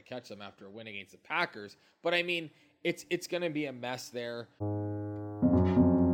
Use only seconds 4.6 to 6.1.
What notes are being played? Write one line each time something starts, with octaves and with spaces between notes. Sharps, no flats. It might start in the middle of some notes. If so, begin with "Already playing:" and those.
Already playing: G#2
F2
F#2
F2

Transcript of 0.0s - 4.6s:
catch them after a win against the Packers. But I mean, it's it's going to be a mess there.